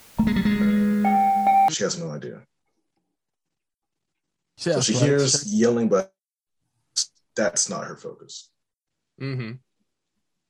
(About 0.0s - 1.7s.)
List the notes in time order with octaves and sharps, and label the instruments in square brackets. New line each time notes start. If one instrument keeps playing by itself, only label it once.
[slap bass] A3 [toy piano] A#5
[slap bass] G#3
G3
G#3
[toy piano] B4
G5
G5